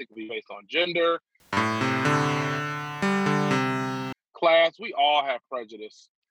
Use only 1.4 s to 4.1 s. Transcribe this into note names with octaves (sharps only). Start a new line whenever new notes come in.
G2
A2
C3
D3
G3
D3
C3